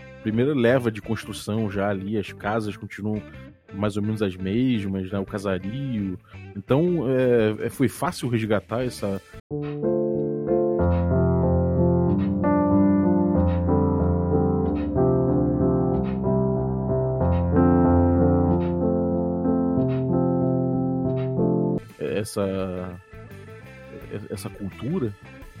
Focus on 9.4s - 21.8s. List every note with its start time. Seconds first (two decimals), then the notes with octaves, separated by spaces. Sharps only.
9.51 D3
9.83 A3 F4 C5
10.15 D3
10.47 A3 F4 C5
10.79 F2
11.11 C3 F3
11.43 F2
11.75 C3 F3
12.07 G2
12.39 F3 D4
12.71 G2
13.03 F3 D4
13.35 F2
13.67 D3 G3 C4 G4
14.00 F2
14.31 D3 G3 C4 G4
14.64 D2
14.96 C3 F3 C4 G4
15.28 D2
15.60 C3 F3 C4 G4
15.91 C2
16.24 C3 G3
16.56 C2
16.88 C3 G3
17.20 F2
17.52 D3 F3 C4
17.85 F2
18.17 D3 F3 C4
18.48 F3
18.81 A3 C4
19.12 F3
19.44 A3 C4
19.77 C3
20.09 F3 C4
20.41 C3
20.73 F3 C4
21.05 C3
21.37 F3 A3 D4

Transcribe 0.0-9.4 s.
primeira leva de construção já ali, as casas continuam mais ou menos as mesmas, né? O casario. Então, é, é foi fácil resgatar essa,